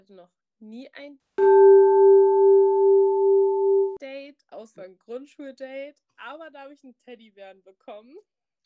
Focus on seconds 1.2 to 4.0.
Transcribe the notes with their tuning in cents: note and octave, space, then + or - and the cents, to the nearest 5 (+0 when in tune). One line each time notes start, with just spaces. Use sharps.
G4 +0 A5 +0